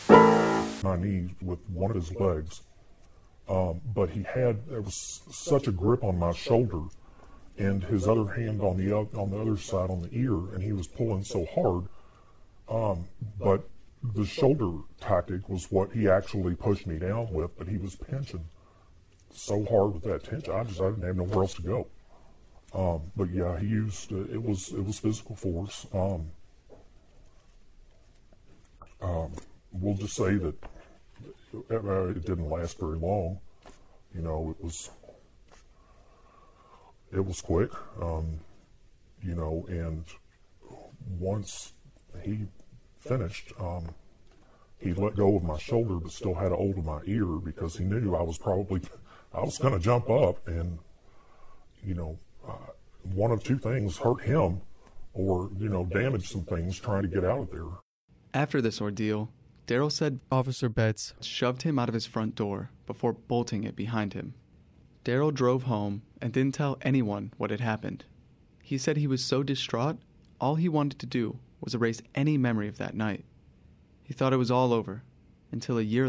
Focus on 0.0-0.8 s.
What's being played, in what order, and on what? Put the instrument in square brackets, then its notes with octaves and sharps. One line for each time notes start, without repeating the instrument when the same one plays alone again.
[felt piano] A1 A4 A#4 B5